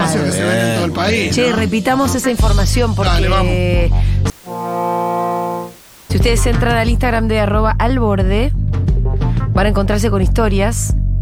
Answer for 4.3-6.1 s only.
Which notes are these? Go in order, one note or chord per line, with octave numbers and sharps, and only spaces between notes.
A#2 F3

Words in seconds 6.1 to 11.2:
si ustedes entran al Instagram de arroba al borde, van a encontrarse con historias